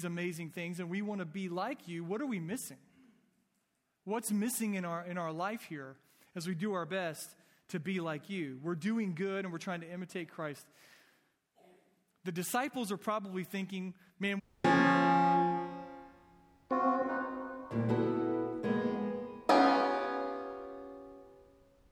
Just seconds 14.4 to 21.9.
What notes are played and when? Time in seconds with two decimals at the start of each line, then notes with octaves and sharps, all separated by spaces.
14.64 F3 C#4
16.71 C4 F4 F#4
17.09 D#4 B4
17.71 D2 A#2 G3
17.89 B3 E4 F#4 A4
18.63 F2 G#3 A#3 B3
19.49 B3 C#4 F4 G4